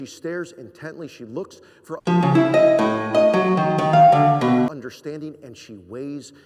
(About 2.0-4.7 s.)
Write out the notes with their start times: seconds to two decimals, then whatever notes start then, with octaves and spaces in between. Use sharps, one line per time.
2.07 F3
2.23 C#3
2.35 E4
2.54 D#5
2.79 A2
3.15 D#5
3.34 F#3
3.57 D#3
3.78 D#3
3.93 F5
4.12 D3
4.41 B2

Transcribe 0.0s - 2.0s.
stares intently, she looks for